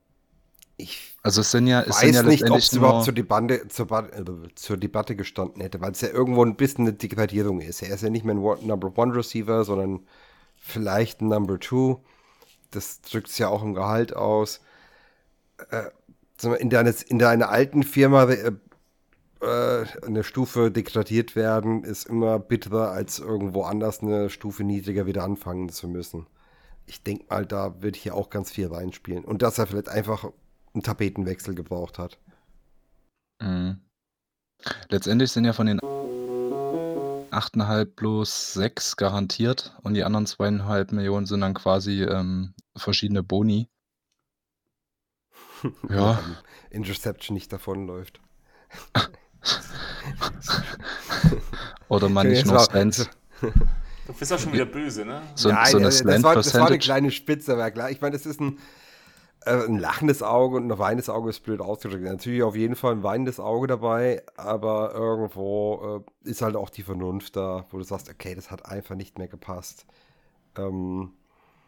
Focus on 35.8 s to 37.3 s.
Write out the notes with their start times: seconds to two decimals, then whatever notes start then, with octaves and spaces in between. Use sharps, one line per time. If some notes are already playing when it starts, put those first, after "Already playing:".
35.82 C#3
36.04 B2
36.27 B2
36.50 C#3
36.73 E3
36.95 C#3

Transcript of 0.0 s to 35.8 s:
ich Also es sind ja, es sind weiß ja nicht, ob es überhaupt zur Debatte, zur, äh, zur Debatte gestanden hätte, weil es ja irgendwo ein bisschen eine Degradierung ist. Er ist ja nicht mehr ein Number One Receiver, sondern vielleicht ein Number Two. Das drückt es ja auch im Gehalt aus. Äh, in, deines, in deiner alten Firma äh, äh, eine Stufe degradiert werden, ist immer bitterer, als irgendwo anders eine Stufe niedriger wieder anfangen zu müssen. Ich denke mal, da wird hier auch ganz viel reinspielen. Und dass er vielleicht einfach einen Tapetenwechsel gebraucht hat. Mhm. Letztendlich sind ja von den